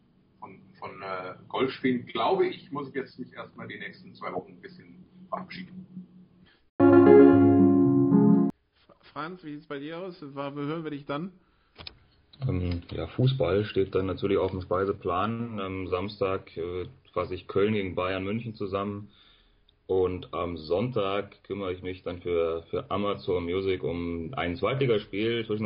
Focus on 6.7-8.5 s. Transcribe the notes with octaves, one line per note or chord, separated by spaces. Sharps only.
G#2 C#4 F4
C#4 F4
G3 F4 G#4
C#4 F4
G#2
G3
C3
F3 G#3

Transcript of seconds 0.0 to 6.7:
von, von äh, Golfspielen, glaube ich, muss ich jetzt mich erstmal die nächsten zwei Wochen ein bisschen verabschieden.